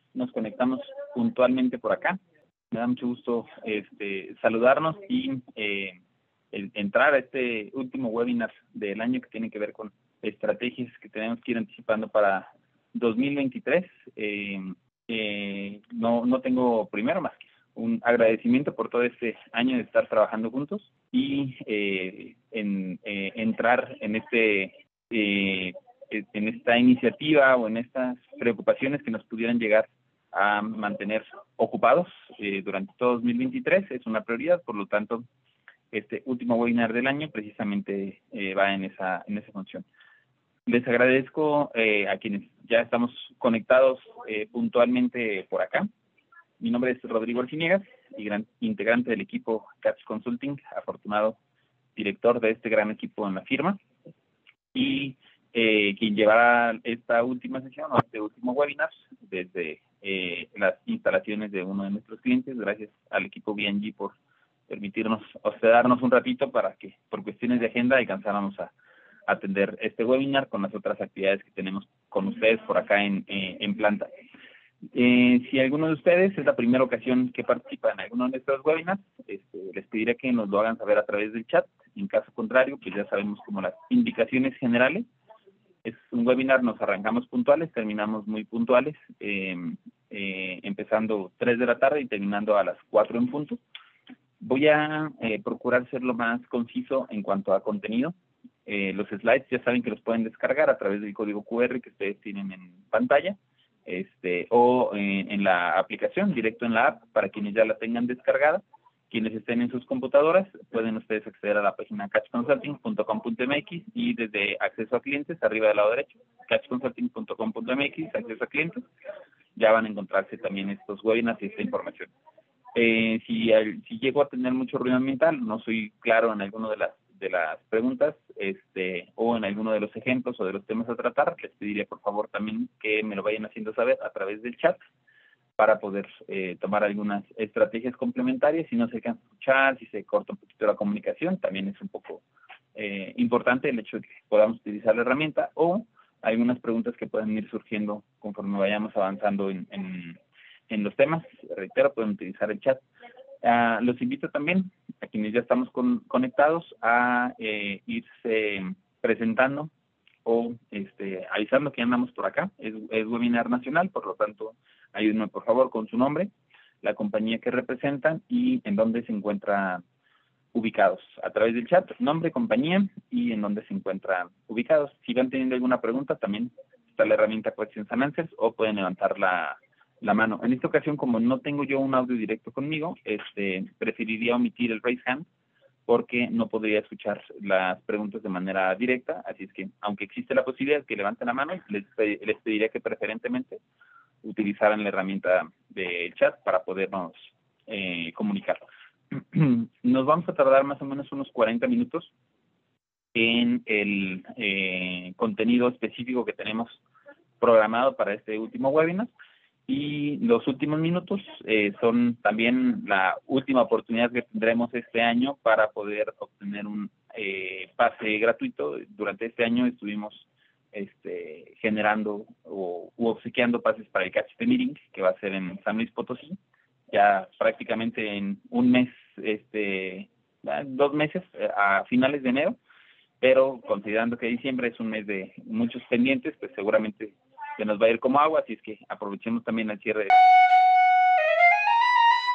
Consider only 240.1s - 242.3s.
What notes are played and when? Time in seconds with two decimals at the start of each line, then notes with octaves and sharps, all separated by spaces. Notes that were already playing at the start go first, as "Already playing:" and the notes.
Already playing: F#5
240.49 F#5
241.18 D#5
241.28 E5
241.38 F5
241.51 G#5
241.67 A#5
241.81 B5
241.96 A#5
242.11 B5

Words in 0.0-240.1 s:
nos conectamos puntualmente por acá. Me da mucho gusto este, saludarnos y eh, entrar a este último webinar del año que tiene que ver con estrategias que tenemos que ir anticipando para 2023. Eh, eh, no, no tengo primero más que un agradecimiento por todo este año de estar trabajando juntos y eh, en entrar en este en esta iniciativa o en estas preocupaciones que nos pudieran llegar a mantener ocupados durante todo 2023 es una prioridad, por lo tanto este último webinar del año precisamente va en esa en esa función. Les agradezco eh, a quienes ya estamos conectados eh, puntualmente por acá. Mi nombre es Rodrigo Arciniegas y gran integrante del equipo Catch Consulting, afortunado director de este gran equipo en la firma. Y eh, quien llevará esta última sesión o este último webinar desde las instalaciones de uno de nuestros clientes, gracias al equipo BNG por permitirnos hospedarnos un ratito para que por cuestiones de agenda alcanzáramos a atender este webinar con las otras actividades que tenemos con ustedes por acá en, eh, en planta. Eh, si alguno de ustedes es la primera ocasión que participa en alguno de nuestros webinars, este, les pediré que nos lo hagan saber a través del chat. En caso contrario, pues ya sabemos como las indicaciones generales. Es un webinar, nos arrancamos puntuales, terminamos muy puntuales, em, eh, empezando 3 de la tarde y terminando a las 4 en punto. Voy a procurar ser lo más conciso en cuanto a contenido. Eh, los slides ya saben que los pueden descargar a través del código QR que ustedes tienen en pantalla este, o en, la aplicación, directo en la app, para quienes ya la tengan descargada. Quienes estén en sus computadoras, pueden ustedes acceder a la página catchconsulting.com.mx y desde acceso a clientes, arriba del lado derecho, catchconsulting.com.mx, acceso a clientes, ya van a encontrarse también estos webinars y esta información. Eh, si, si llego a tener mucho ruido ambiental, no soy claro en alguno de las de las preguntas este, o en alguno de los ejemplos o de los temas a tratar, les pediría por favor también que me lo vayan haciendo saber a través del chat para poder eh, tomar algunas estrategias complementarias. Si no se alcanza escuchar, si se corta un poquito la comunicación, también es un poco eh, importante el hecho de que podamos utilizar la herramienta o algunas preguntas que pueden ir surgiendo conforme vayamos avanzando en, en, en los temas. Reitero, pueden utilizar el chat. Ah, los invito también a quienes ya estamos conectados a eh, irse presentando o este, avisando que andamos por acá. Es, webinar nacional, por lo tanto, ayúdenme por favor con su nombre, la compañía que representan y en dónde se encuentran ubicados. A través del chat, nombre, compañía y en dónde se encuentran ubicados. Si van teniendo alguna pregunta, también está la herramienta Questions and Answers o pueden levantar la, la mano. En esta ocasión, como no tengo yo un audio directo conmigo, este, preferiría omitir el raise hand porque no podría escuchar las preguntas de manera directa, así es que aunque existe la posibilidad que levanten la mano, les, les pediría que preferentemente utilizaran la herramienta del chat para podernos eh, comunicar. Nos vamos a tardar más o menos unos 40 minutos en el eh, contenido específico que tenemos programado para este último webinar. Y los últimos minutos eh, son también la última oportunidad que tendremos este año para poder obtener un eh, pase gratuito. Durante este año estuvimos este, generando o obsequiando pases para el Catch the Meeting, que va a ser en San Luis Potosí, ya prácticamente en un mes, este, dos meses eh, a finales de enero, pero considerando que diciembre es un mes de muchos pendientes, pues seguramente que nos va a ir como agua, así es que aprovechemos también el cierre de